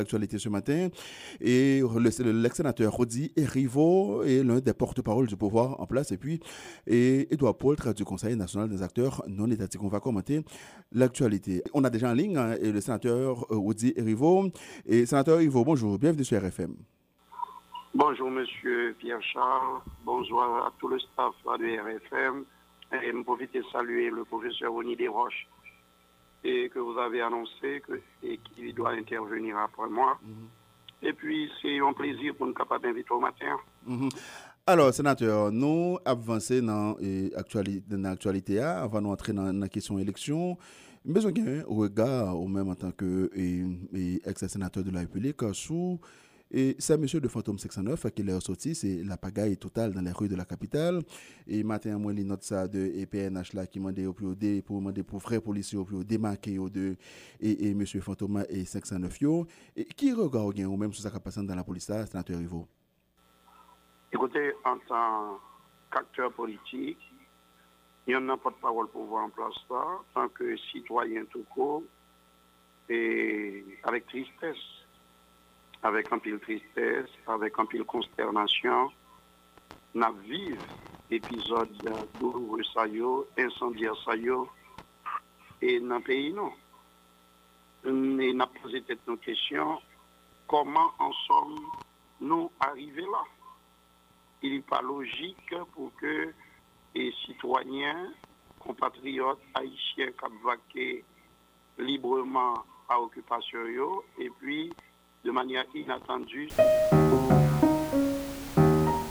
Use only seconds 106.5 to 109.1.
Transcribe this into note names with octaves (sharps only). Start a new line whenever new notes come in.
D#5
D#2
C3
D2
D#4
C#4
D#2
A#5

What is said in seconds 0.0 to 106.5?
l'actualité ce matin. Et l'ex-sénateur Rodi Erivo est l'un des porte-parole du pouvoir en place. Et puis, et Edouard Paul, du Conseil national des acteurs non étatiques. On va commenter l'actualité. On a déjà en ligne hein, le sénateur euh, Rodi Erivo. Et sénateur Erivo, bonjour, bienvenue sur RFM. Bonjour, monsieur Pierre-Charles. Bonjour à tout le staff de RFM. Et me profite de saluer le professeur Oni Desroches et que vous avez annoncé que, et qu'il doit intervenir après moi. Mhm. Et puis, c'est un plaisir pour nous capables d'inviter au matin. Mhm. Alors, sénateur, nous avancer dans l'actualité avant d'entrer dans la question élection. Besoin d'un regard, au même en tant que ex-sénateur de la République, sous et c'est monsieur de Fantôme 609 qui est sorti, c'est la pagaille totale dans les rues de la capitale. Et matin, moi, les notes ça de EPNH là qui m'a au plus pour demander pour frères policiers au plus haut démarquer au deux et, et monsieur Fantôme et 609 yo. Et qui regarde ou même sur ça qui passe dans la police là, sénateur Rivo? Écoutez, en tant qu'acteur politique, il n'y a pas de parole pour voir en place ça, en tant que citoyen tout court, et avec tristesse avec un pile tristesse, avec un pile consternation, n'a vu épisode douloureux ça incendiaire ça et dans le pays non. Et posé cette nos questions, comment en sommes-nous arrivés là? Il n'est pas logique pour que les citoyens, compatriotes haïtiens qui librement à occupation et puis de manière inattendue,